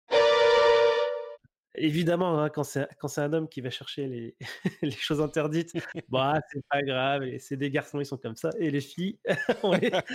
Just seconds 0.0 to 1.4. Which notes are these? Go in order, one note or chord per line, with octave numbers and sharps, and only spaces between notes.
A#4 B4 D5